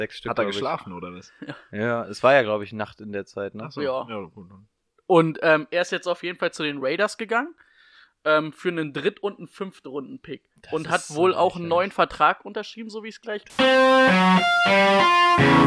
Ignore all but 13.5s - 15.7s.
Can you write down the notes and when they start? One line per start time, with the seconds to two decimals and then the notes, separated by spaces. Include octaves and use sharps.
13.60 C4
14.07 F#3
14.38 F5
14.67 G3
15.00 F4
15.39 E2 C#3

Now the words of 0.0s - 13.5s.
Sechs Stück, Hat er glaub ich. geschlafen oder was? Ja, es war ja, glaube ich, Nacht in der Zeit, ne? Achso, Ja. ja gut. dann. Und ähm, er ist jetzt auf jeden Fall zu den Raiders gegangen. Ähm, für einen Dritt- und einen Fünft-Runden-Pick. Und hat so wohl auch einen neuen Vertrag unterschrieben, so wie ich es gleich Das